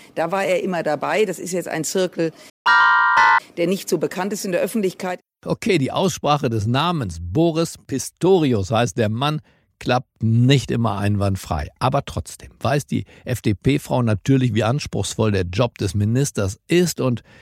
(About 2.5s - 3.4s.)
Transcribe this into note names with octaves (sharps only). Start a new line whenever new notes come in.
A#5 B5 D6 F6 G6 A#6
C6
A5 A#5 C6 F#6 A6 B6